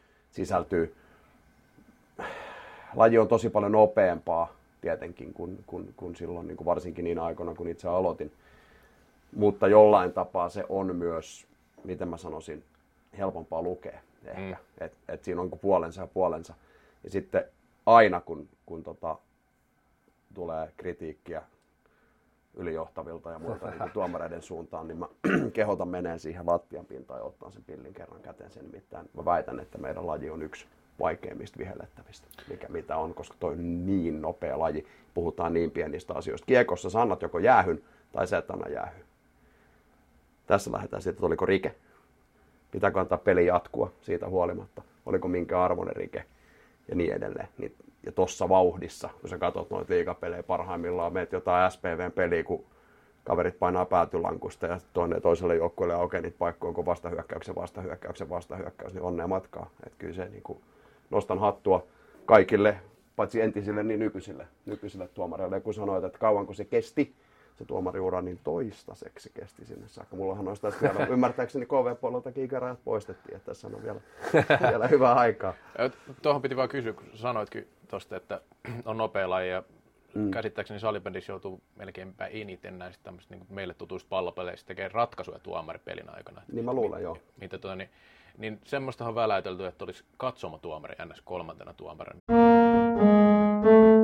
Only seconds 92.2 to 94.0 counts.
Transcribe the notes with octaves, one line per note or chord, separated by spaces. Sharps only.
A#3
G#3
A3